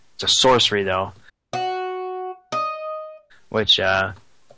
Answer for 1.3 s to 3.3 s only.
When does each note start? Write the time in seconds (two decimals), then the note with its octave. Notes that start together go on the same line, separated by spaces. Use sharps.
1.53 F#4
2.52 D#5